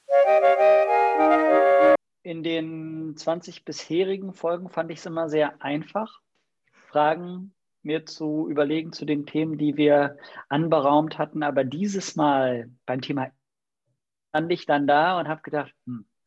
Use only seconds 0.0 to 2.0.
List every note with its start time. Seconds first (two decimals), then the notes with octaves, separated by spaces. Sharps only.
0.09 C#5 F5
0.24 G4 D#5 G5
0.41 C#5 F5
0.55 G4 D#5 G5
0.86 A#4 F5 G#5
1.17 D#4 G5
1.28 F5
1.37 D#5
1.47 G4 C#5 F5
1.79 D#4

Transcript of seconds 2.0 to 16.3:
in den 20 bisherigen Folgen fand ich es immer sehr einfach, Fragen mir zu überlegen zu den Themen, die wir anberaumt hatten. Aber dieses Mal beim Thema stand ich dann da und habe gedacht, hm,